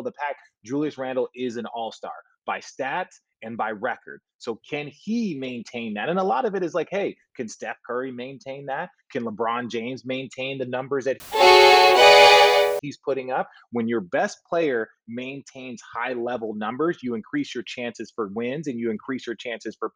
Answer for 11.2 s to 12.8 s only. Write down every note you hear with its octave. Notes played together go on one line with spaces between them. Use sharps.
F#4 G#4 A4 C#5
G#4 B4 D5 D#5 F#5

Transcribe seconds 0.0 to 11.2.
the pack, Julius Randle is an all star by stats and by record. So can he maintain that? And a lot of it is like, hey, can Steph Curry maintain that? Can LeBron James maintain the numbers that